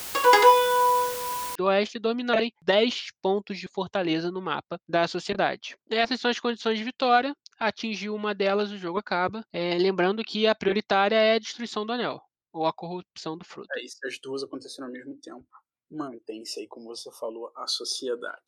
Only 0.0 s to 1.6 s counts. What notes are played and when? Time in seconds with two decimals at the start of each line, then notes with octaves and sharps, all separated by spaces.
0.15 C#5
0.24 B4
0.33 G#4
0.42 B4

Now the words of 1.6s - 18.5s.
do Oeste dominarem 10 pontos de fortaleza no mapa da sociedade. Essas são as condições de vitória. Atingiu uma delas, o jogo acaba. É, lembrando que a prioritária é a destruição do anel ou a corrupção do Frodo. Aí, se as duas aconteceram ao mesmo tempo, mantém-se aí, como você falou, a sociedade.